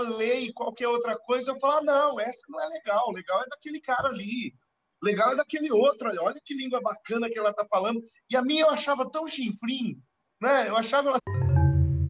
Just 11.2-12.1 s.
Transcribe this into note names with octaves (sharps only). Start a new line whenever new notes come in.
G2
C3
F2
C#3
E2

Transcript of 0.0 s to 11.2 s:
a lei qualquer outra coisa. Eu falava, não, essa não é legal. Legal é daquele cara ali. Legal é daquele outro. Olha que língua bacana que ela tá falando. E a minha eu achava tão chinfrim, né? Eu achava ela